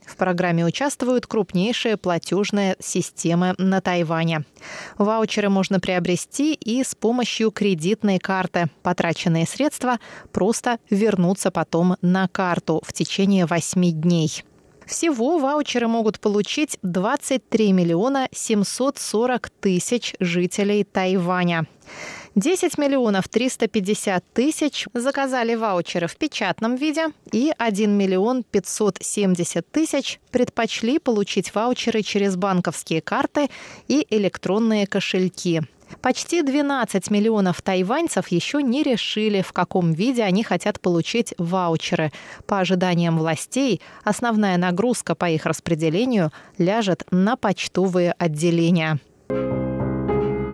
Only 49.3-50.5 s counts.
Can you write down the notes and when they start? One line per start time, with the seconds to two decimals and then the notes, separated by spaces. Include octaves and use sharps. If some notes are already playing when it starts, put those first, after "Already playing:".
Already playing: C2 C4 G#4 C5
49.51 C2
49.80 C2
50.08 C#2 G#4